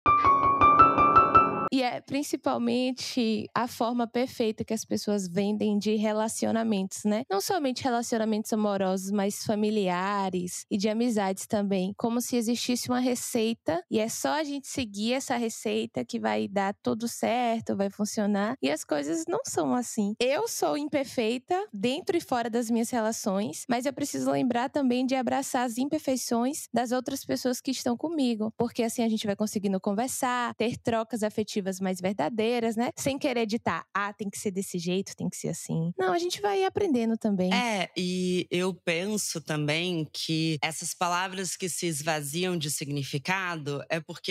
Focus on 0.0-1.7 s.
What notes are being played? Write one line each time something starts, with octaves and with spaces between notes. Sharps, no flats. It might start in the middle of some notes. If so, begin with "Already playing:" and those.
D6
C#6
C#6
D6
E6
D6
E6
E6